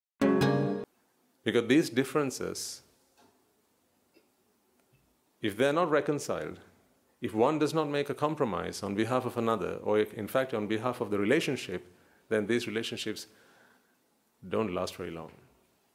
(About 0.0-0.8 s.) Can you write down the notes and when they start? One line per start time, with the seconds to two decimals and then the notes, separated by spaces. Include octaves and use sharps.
0.21 G#2 C#3 F#3 C#4
0.41 C2 G2 C#3 A#3 G#5